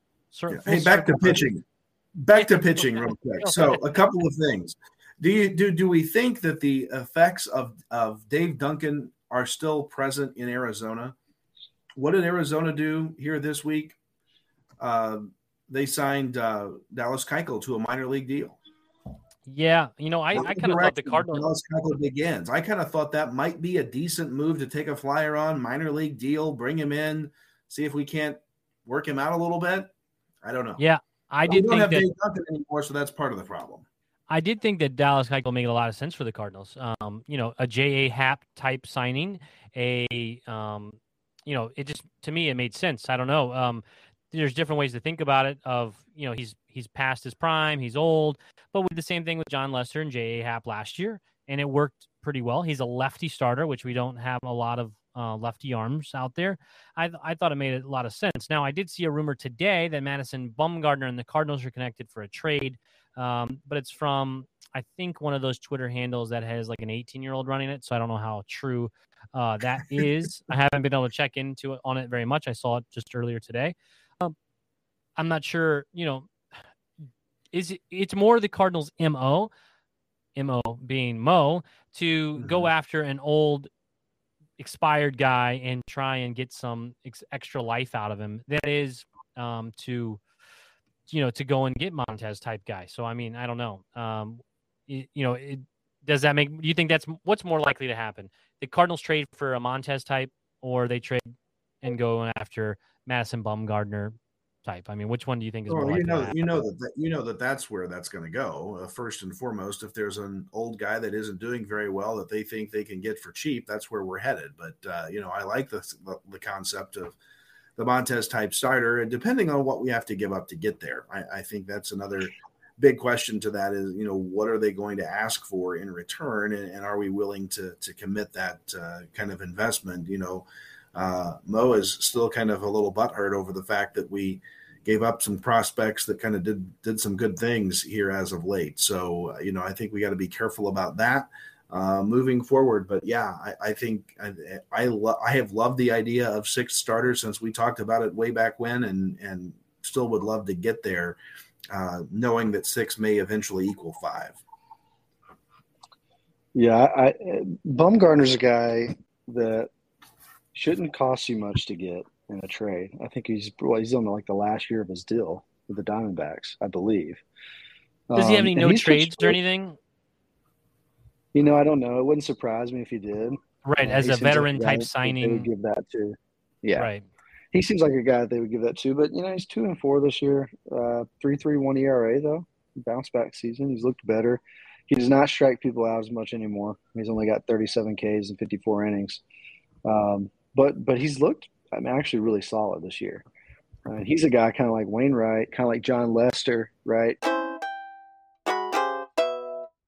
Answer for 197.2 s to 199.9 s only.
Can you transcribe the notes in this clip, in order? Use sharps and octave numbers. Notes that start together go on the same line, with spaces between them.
C4 C#4 E4 C5
G5
G#3 F#4 D5 B5
C#3 G4 G#4 C5
B2 B4 E5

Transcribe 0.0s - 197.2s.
cer- Yeah. Hey, back to pitching. Back to pitching, real quick. So, a couple of things. Do you do do we think that the effects of of Dave Duncan are still present in Arizona? What did Arizona do here this week? Uh, they signed uh, Dallas Keuchel to a minor league deal. Yeah, you know, I, I kind of thought the Cardinals. Dallas Keuchel begins. I kind of thought that might be a decent move to take a flyer on minor league deal, bring him in, see if we can't work him out a little bit. I don't know. Yeah, I we did don't think have that Dave Duncan anymore, so that's part of the problem. I did think that Dallas Keuchel made a lot of sense for the Cardinals. Um, you know, a J.A. Happ type signing, a um, you know, it just to me it made sense. I don't know. Um, there's different ways to think about it. Of you know, he's he's past his prime, he's old, but did the same thing with Jon Lester and J.A. Happ last year, and it worked pretty well. He's a lefty starter, which we don't have a lot of uh, lefty arms out there. I I thought it made a lot of sense. Now I did see a rumor today that Madison Bumgarner and the Cardinals are connected for a trade um, but it's from I think one of those Twitter handles that has like an 18 year old running it. So I don't know how true uh, that is. I haven't been able to check into it on it very much. I saw it just earlier today. Um, I'm not sure. You know, is it, it's more the Cardinals' mo, mo being Mo, to mm-hmm. go after an old expired guy and try and get some ex- extra life out of him. That is um, to you know to go and get Montas type guy. So I mean, I don't know. Um, you, you know, it, does that make? Do you think that's what's more likely to happen? The Cardinals trade for a Montas type, or they trade and go after Madison Bumgarner type? I mean, which one do you think is well, more? You know, you know that, that, you know that that's where that's going to go. Uh, first and foremost, if there's an old guy that isn't doing very well that they think they can get for cheap, that's where we're headed. But uh, you know, I like the, the, the concept of the Montas type starter, and depending on what we have to give up to get there, I, I think that's another big question to that is you know what are they going to ask for in return and, and are we willing to to commit that uh, kind of investment you know uh, Mo is still kind of a little butthurt over the fact that we gave up some prospects that kind of did did some good things here as of late. So uh, you know, I think we got to be careful about that uh, moving forward. But yeah, I, I think I I, lo- I, have loved the idea of six starters since we talked about it way back when, and and still would love to get there, uh, knowing that six may eventually equal five. Yeah, I, Bumgarner's a guy that shouldn't cost you much to get in a trade. I think he's well, he's on like the last year of his deal with the Diamondbacks, I believe. Does he have any um, no trades or anything? You know, I don't know. It wouldn't surprise me if he did. Right, uh, as a veteran like type signing, give that to. Yeah, right. He seems like a guy that they would give that to, but you know, he's two and four this year. Uh, three three one ERA though, bounce back season. He's looked better. He does not strike people out as much anymore. He's only got 37 Ks and 54 innings. Um, but but he's looked I mean, actually really solid this year. Uh, he's a guy kind of like Wainwright, kind of like Jon Lester, right?